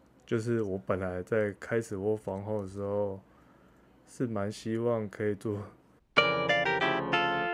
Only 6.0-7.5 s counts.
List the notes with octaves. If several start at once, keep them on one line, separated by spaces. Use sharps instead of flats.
F2 C#3 E3 A#4 D5
D5 F5
G4 A#4
D2 C#3 F3 E4 G4
F4 A4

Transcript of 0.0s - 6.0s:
就是我本来在开始 work from home 的时候，是蛮希望可以做，